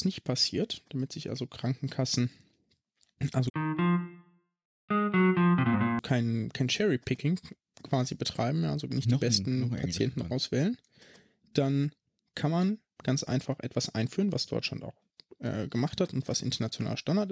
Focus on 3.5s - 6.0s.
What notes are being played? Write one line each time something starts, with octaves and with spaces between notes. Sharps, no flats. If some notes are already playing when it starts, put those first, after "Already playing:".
D#3
F3
G#3
F#3
F3
C3
A#2
G#2
A#2